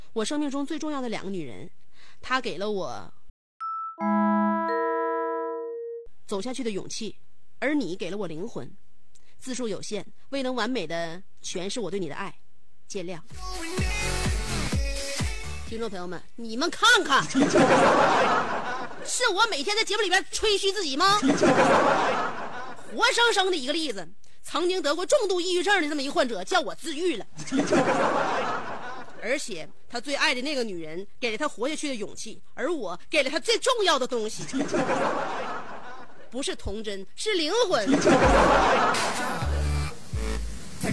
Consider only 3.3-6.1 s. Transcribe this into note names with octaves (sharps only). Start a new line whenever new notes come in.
E6
G#3 E4
A#4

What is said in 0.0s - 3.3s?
我生命中最重要的两个女人，她给了我